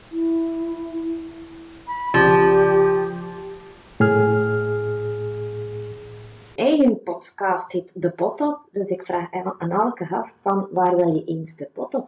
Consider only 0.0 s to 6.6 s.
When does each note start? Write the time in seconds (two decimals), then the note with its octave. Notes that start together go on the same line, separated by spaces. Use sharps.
0.11 E4
1.87 B5
2.14 B1 C#3 F3 G4 D5
4.00 A2 G#4 F6